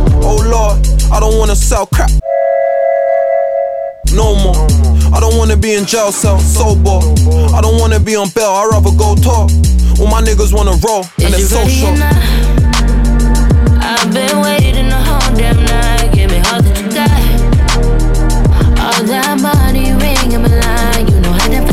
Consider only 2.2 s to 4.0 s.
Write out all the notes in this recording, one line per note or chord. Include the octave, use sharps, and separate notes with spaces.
C#5 E5 F5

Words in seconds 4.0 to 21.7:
no more. I don't wanna be in jail cell, sober. I don't wanna be on bail, I'd rather go talk. All my niggas wanna roll, and Is it's so short. I've been waiting the whole damn night. Give me all that you got. All that money ring in my line. You know I never